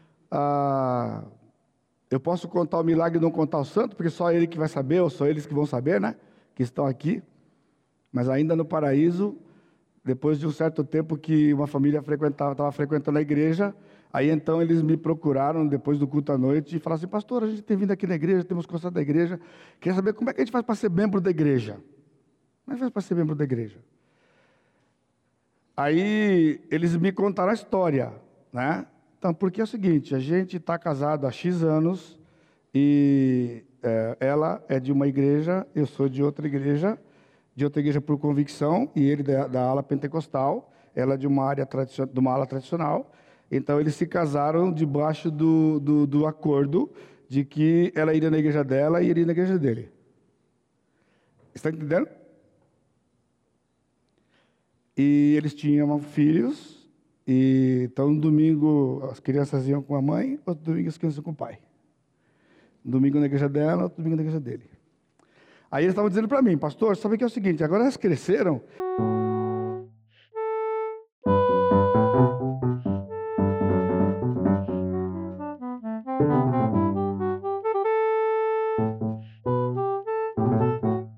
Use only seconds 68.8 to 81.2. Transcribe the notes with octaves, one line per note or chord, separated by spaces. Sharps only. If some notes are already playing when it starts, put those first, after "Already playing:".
Already playing: F#4
A2
A4
G2 B4
F#2
G2
A2
C3
B2
C3
B2
G2
A4
G2
G2
F#2
F#2
G2
B2
F#2
G2
F#2
F#4
E4
D4
B3
A3
C4
D3
B3
C3
B2 C4
A2
G2 E4
G4
F#4
G4
A4
G4
A4
A2
A2
B2 B4
G4
A4
A2 G4
B2
A2
B2 A4
A2 F#4